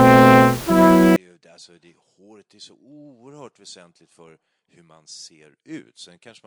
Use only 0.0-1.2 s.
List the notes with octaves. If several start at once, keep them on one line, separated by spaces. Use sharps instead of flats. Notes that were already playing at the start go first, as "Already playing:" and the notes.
Already playing: B2 A3 C4
F#3 B3 E4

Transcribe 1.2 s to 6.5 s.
ju. Alltså, det, håret är så oerhört väsentligt för hur man ser ut. Sen kanske